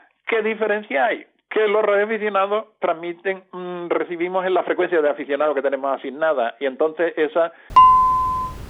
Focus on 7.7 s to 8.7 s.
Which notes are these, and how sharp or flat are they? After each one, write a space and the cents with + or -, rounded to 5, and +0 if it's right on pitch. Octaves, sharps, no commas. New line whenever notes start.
C6 -40